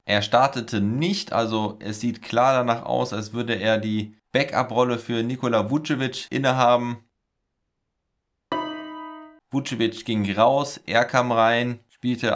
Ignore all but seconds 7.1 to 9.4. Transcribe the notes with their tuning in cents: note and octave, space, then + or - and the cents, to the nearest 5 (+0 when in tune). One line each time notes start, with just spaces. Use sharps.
D#4 +0 E5 +0 B5 +0